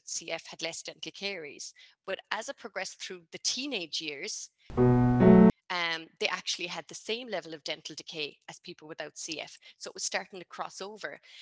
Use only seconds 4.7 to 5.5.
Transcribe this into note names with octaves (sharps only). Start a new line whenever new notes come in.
B2
F#3 A3